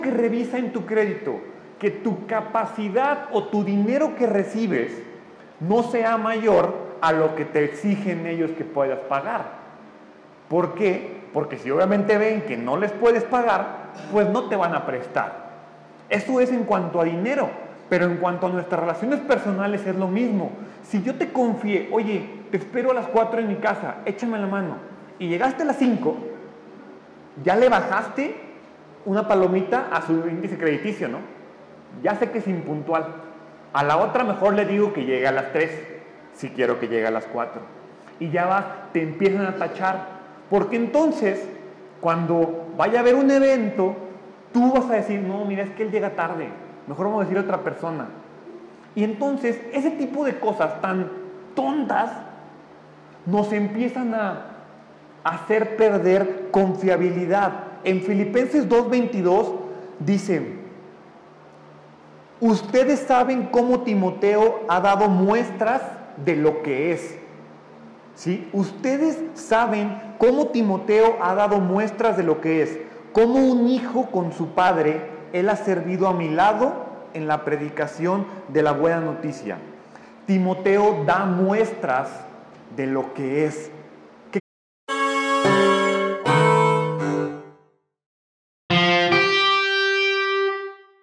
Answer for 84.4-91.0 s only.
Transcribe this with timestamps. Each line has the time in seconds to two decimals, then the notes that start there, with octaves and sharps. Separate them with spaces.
84.89 C#4 A4 C#5
85.45 G3
86.26 D#3 A3 A4 B4
86.98 G2 D3
88.71 F3
89.12 G4